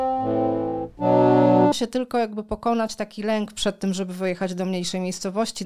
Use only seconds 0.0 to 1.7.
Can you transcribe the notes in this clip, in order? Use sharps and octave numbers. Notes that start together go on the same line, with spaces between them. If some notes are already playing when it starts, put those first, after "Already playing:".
Already playing: C4
A2 E3
B2 F#3 D4